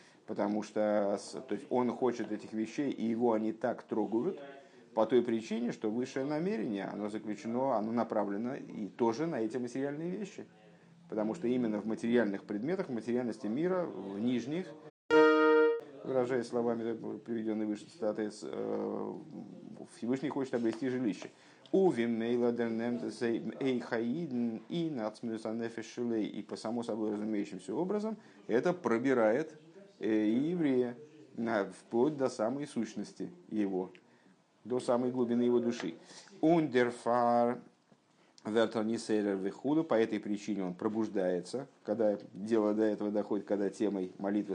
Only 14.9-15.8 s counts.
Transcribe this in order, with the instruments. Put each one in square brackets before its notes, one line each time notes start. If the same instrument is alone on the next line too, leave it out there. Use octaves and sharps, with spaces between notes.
[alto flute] D#4 [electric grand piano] A#4